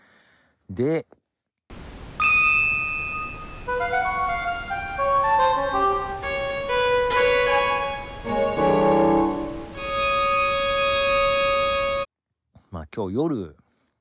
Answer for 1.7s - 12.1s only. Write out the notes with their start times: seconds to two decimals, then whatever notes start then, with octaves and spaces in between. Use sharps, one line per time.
2.20 D#6 D#7 E7
3.68 B4
3.80 F5
3.93 F#5
4.05 C#6
4.28 F5
4.47 F6
4.71 G5
4.99 C#5
5.23 A5
5.39 C5
5.56 C#4
5.73 G4
6.22 C#5
6.69 B4
7.10 B4 C#5
7.48 C#5 G#5
8.25 G#3 A#3 C#5
8.57 D3 E3 G3 G#4
9.77 C#5 D#6